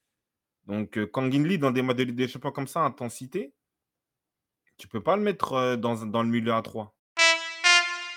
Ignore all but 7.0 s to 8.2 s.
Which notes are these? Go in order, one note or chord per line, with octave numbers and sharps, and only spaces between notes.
E4
F4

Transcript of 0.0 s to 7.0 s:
Donc euh, Kangin dans des modes de Ligue pas comme ça, intensité, tu peux pas le mettre euh, dans, le milieu à 3.